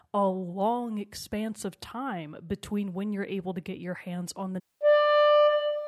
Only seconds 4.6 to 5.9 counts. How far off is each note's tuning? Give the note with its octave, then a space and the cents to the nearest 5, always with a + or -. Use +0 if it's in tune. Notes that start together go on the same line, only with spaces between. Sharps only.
D5 +20